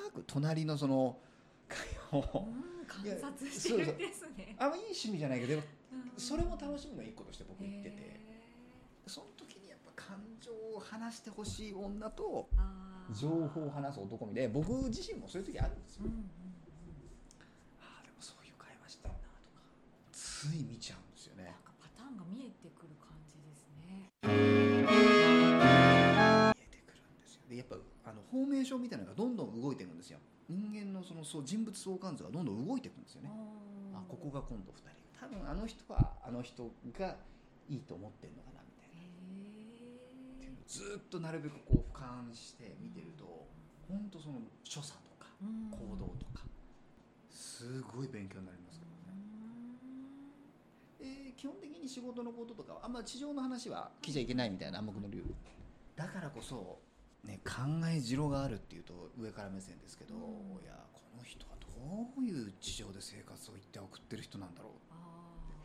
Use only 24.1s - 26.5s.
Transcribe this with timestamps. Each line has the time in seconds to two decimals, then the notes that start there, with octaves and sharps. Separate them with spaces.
24.23 G#2 A#3 C#4
24.87 A3 B3 G#4 D#5 C#6
25.19 E3 B3
25.59 F2 C3 D#4 F4 D5
26.17 A3 G#5